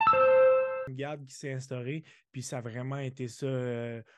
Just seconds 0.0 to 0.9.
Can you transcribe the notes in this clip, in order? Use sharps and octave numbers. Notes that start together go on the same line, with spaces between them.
A5
E6
C5